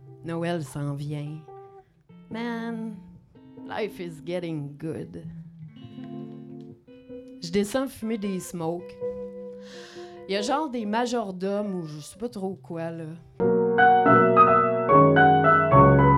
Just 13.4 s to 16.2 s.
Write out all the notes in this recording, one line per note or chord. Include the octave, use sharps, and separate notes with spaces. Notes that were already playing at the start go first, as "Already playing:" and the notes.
Already playing: B2 F#3 A#3
F#5 F#6
B2 F#3 A#3 E5 E6
D#6
E5 E6
F#2 D#3 G#3 C#5 C#6
F#5 F#6
E5 E6
C#2 C#3 F#3 C#5 C#6
B4 B5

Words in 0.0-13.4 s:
Noël s'en vient. Man, life is getting good. Je descends fumer des smokes. Il y a genre des majordomes ou je sais pas trop quoi, là.